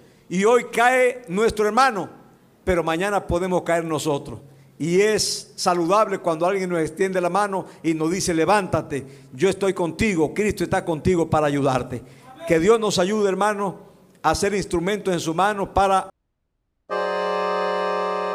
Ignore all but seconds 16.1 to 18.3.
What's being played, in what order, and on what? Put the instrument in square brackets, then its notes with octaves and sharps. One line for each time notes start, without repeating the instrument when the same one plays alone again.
[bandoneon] F#3 G#4 C5 D5 D#5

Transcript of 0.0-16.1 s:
y hoy cae nuestro hermano, pero mañana podemos caer nosotros. Y es saludable cuando alguien nos extiende la mano y nos dice, levántate, yo estoy contigo, Cristo está contigo para ayudarte. Que Dios nos ayude, hermano, a ser instrumentos en su mano para